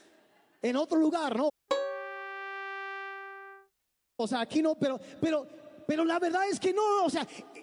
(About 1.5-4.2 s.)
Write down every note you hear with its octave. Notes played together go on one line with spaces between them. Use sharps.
G4 C#5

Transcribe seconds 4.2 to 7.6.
O sea, aquí no, pero, pero, pero la verdad es que no, o sea,